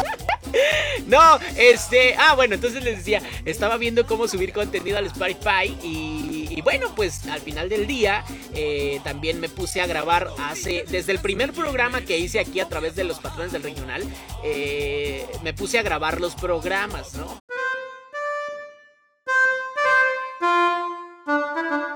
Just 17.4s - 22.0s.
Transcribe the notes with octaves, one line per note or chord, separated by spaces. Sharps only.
B4
C5
D5
C5
D5
C5
F4
D4
E4
D4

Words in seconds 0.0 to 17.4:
No, este. Ah, bueno, entonces les decía, estaba viendo cómo subir contenido al Spotify y, y bueno, pues al final del día eh, también me puse a grabar hace, desde el primer programa que hice aquí a través de los patrones del regional, eh, me puse a grabar los programas, ¿no?